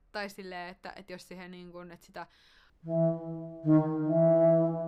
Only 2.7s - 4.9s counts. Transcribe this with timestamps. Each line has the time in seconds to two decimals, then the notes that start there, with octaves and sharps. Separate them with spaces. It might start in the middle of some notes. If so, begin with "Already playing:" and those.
2.84 E3
3.63 D#3
4.04 E3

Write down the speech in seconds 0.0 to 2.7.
Tai silleen, että, että jos siihen niin kuin, että sitä